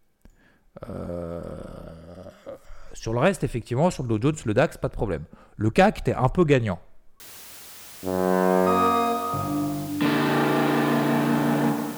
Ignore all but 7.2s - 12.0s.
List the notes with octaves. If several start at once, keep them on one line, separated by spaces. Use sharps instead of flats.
F#2
A#3 D#6
G1
D3 A#3